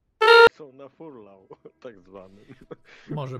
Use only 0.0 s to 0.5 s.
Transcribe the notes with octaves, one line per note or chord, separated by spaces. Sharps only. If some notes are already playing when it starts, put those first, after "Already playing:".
A4
A#4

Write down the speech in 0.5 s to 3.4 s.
są na furlau, tak zwanym. Może